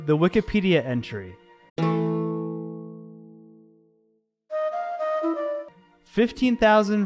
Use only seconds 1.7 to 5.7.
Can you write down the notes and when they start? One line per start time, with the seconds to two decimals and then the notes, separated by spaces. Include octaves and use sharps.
1.78 E3 A3
4.51 D#5
4.72 F5
4.98 D#5
5.23 E4
5.35 D5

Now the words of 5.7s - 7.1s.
fifteen thousand